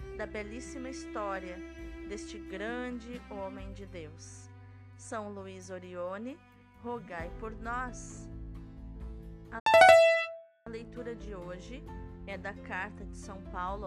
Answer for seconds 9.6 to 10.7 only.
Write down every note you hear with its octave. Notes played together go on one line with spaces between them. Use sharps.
A5
E5
F#5
E5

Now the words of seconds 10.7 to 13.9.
leitura de hoje é da carta de São Paulo